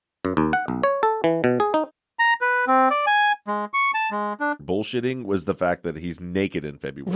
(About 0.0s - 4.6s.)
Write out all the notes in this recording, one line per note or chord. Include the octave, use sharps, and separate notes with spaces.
F#2
D#2
F#5
B1
C#5
A4
E3
B2
G#4
D#4
A#5
B4
C4
D5
G#5
G#3
C#6
A5
G#3
D4